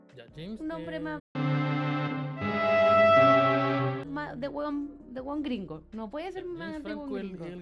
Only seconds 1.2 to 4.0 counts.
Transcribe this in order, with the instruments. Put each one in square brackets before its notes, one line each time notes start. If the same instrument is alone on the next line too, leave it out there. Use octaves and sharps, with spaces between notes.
[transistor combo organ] D3 C4
[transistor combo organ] G2 G#3 [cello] E5
[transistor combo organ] C3 C#4 G4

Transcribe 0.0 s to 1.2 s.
Ya, James. Un nombre más,